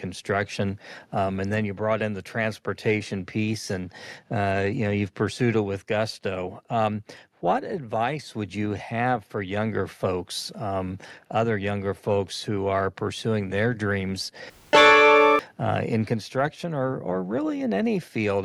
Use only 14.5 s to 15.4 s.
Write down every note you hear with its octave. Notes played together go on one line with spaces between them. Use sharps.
D4 A4 C#5 D6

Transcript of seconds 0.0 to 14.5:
construction, um, and then you brought in the transportation piece, and uh, you know you've pursued it with gusto. Um, what advice would you have for younger folks, um, other younger folks who are pursuing their dreams